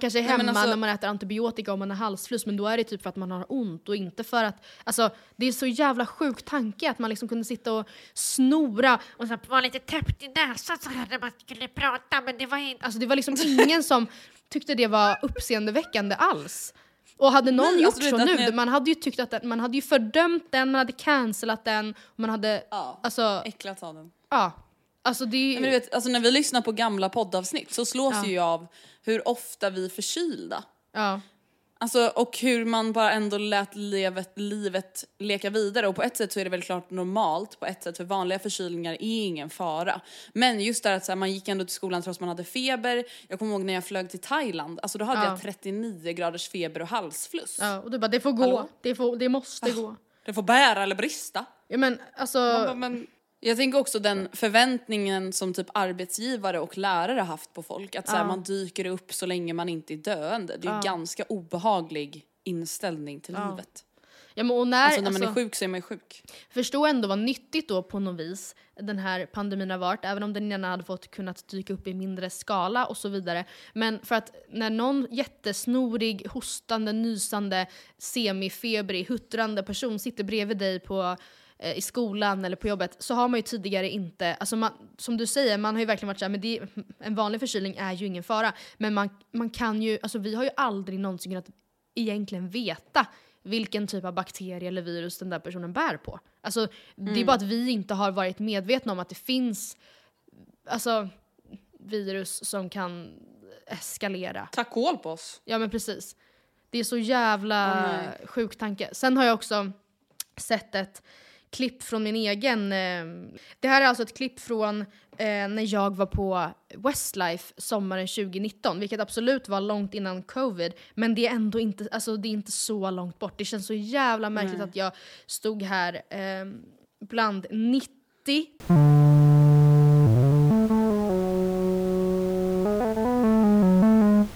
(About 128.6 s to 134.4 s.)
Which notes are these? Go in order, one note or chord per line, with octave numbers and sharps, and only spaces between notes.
F3
D3
A2
B2
C#3
D3
A3
A3
G#3
F#3
G#3
B3
A3
A3
B3
A3
G#3
F#3
A3
G#3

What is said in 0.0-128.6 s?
kanske är Nej, hemma alltså- när man äter antibiotika och man har halsfluss men då är det typ för att man har ont och inte för att... Alltså det är så jävla sjuk tanke att man liksom kunde sitta och snora och så vara lite täppt i näsan så här när man skulle prata men det var inte... Alltså det var liksom ingen som tyckte det var uppseendeväckande alls. Och hade någon Nej, gjort alltså, så nu, man hade ju tyckt att den, man hade ju fördömt den, man hade cancelat den, man hade... Ja, Alltså, äcklat av den. ja. Alltså det ju... Men du vet, alltså när vi lyssnar på gamla poddavsnitt så slås Ja. ju jag av hur ofta vi är förkylda. ja. Alltså, och hur man bara ändå lät livet, livet leka vidare. Och på ett sätt så är det väl klart normalt, på ett sätt för vanliga förkylningar är ingen fara. Men just det att så här, man gick ändå till skolan trots man hade feber. Jag kommer ihåg när jag flög till Thailand, alltså då hade Ja. jag 39 graders feber och halsfluss. ja. Och du bara, det får gå, Hallå? det, får, det måste gå. Det får bära eller brista. Ja men alltså... Bara, men jag tänker också den förväntningen som typ arbetsgivare och lärare haft på folk. Att så här, man dyker upp så länge man inte är döende. Det är ju ganska obehaglig inställning till livet. Ja, men och när, Alltså när man är alltså, sjuk så är man ju sjuk. Förstå ändå vad nyttigt då på något vis den här pandemin har varit, även om den gärna hade fått kunnat dyka upp i mindre skala och så vidare. Men för att när någon jättesnorig, hostande, nysande, semifebrig, huttrande person sitter bredvid dig på i skolan eller på jobbet så har man ju tidigare inte, alltså man, som du säger, man har ju verkligen varit såhär, men det, en vanlig förkylning är ju ingen fara. Men man, man kan ju, alltså vi har ju aldrig någonsin kunnat egentligen veta vilken typ av bakterie eller virus den där personen bär på. Alltså, Det är bara att vi inte har varit medvetna om att det finns alltså, virus som kan eskalera. Ta kål på oss. Ja men precis. Det är så jävla nej. sjuk tanke. Sen har jag också sett ett klipp från min egen... Eh, det här är alltså ett klipp från eh, när jag var på Westlife sommaren 2019, vilket absolut var långt innan covid, men det är ändå inte, alltså, det är inte så långt bort. Det känns så jävla märkligt att jag stod här eh, bland 90